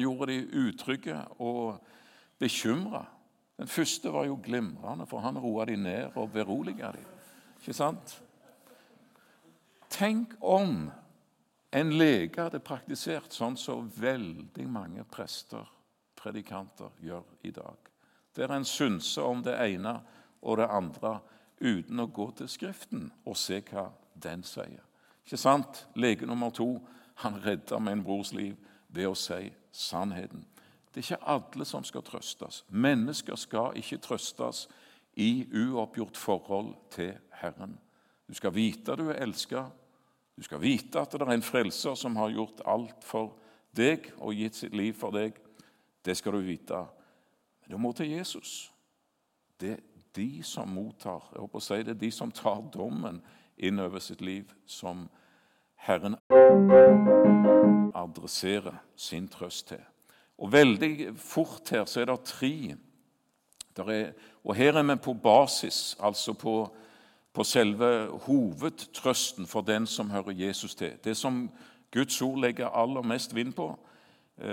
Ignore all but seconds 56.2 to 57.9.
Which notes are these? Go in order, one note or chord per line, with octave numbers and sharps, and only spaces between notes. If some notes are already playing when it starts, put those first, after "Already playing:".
C4 G4 C5
G3
C4 G4 C5
G#3
C4 D#4
G#3
C4 D#4
G#3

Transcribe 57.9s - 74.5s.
adresserer sin trøst til. Og Veldig fort her så er det tre. Er, og her er vi på basis, altså på, på selve hovedtrøsten for den som hører Jesus til. Det som Guds ord legger aller mest vind på.